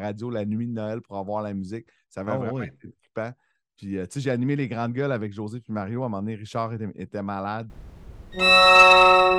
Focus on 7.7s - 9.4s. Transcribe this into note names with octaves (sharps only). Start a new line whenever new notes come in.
F#3 E6 A#6